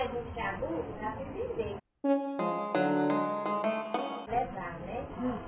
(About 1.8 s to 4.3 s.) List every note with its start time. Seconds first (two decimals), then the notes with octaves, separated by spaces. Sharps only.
2.04 C#4
2.39 F3 G#3
2.75 D3 F#3
3.10 G#3
3.46 G#3
3.64 A3
3.94 B3
3.98 C#4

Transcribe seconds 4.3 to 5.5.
levar, né?